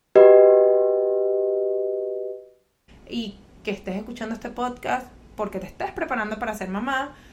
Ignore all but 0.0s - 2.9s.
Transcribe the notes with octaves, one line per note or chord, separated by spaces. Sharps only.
F#4 G4 B4 D#5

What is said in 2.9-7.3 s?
y que estés escuchando este podcast porque te estés preparando para ser mamá